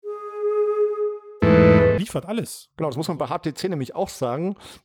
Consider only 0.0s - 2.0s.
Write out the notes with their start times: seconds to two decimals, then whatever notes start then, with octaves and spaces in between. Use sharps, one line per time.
0.05 G#4
1.42 E2 G#2 A3 B4